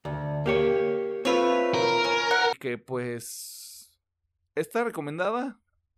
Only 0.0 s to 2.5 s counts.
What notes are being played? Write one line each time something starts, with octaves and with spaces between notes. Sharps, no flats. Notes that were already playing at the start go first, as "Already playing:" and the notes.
D2
A#3 G4 C#5
A3 C4 F4 B4 C#5
A#4
C#4
F#5